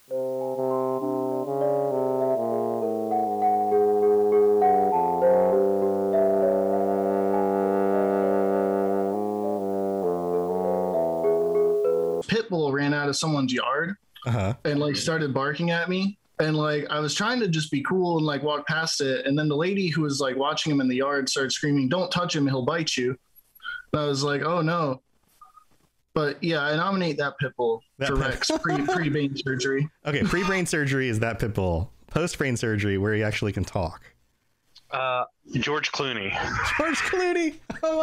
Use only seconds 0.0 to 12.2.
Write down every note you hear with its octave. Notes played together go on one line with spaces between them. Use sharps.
C3 C5
G#5
C3
C6
C3 D4
D5
C#3
D5
C3 G#4
E5
A#2
G#4
A2 A#4
F#5
G#2
F#5
G#4
G#4
G#4
G2 F#5
F2 A5
F#2 C5
G2 G4
G4
E5
C#5
F5
C#5
G#5
A#4
D#5
C#5
C#5
F5
G#2 F4
D5
G2
D5
F2 A4
A4
F#2
C5
E2 E5
G#4
F2
G#4
F2 B4